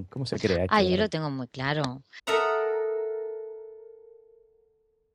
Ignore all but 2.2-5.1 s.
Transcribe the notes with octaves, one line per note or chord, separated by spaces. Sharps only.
A4 A#4 D#5 E5 F#5 A#5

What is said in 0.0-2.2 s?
¿Cómo se crea? Ah, yo lo tengo muy claro.